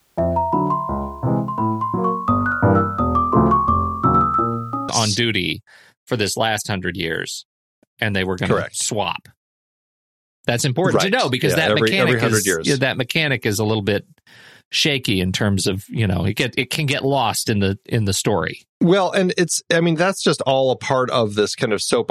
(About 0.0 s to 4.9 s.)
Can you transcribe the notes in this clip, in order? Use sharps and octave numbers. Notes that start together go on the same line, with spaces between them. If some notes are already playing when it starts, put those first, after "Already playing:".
F2 E5
A#5
D3 F#3 B5
C6
C#2
C3 E3 G#3
C6
A2 B5
C6
F#3 A#3
C#6
G1 D#6
F#6
F6
G2 E3 G3 A#3
E6
E1 D#6
D6
D2 C#3 F3 A3 C6
C#6
F1 D6
D#2 C#3 F#3 E6
E6
D#6
E6
A#2 D#6
C#4 D#6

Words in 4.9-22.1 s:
on duty for this last hundred years, and they were going to swap. That's important Right. to know because Yeah, that every- mechanic every is years. that mechanic is a little bit shaky in terms of you know it get it can get lost in the in the story. Well, and it's, I mean, that's just all a part of this kind of soap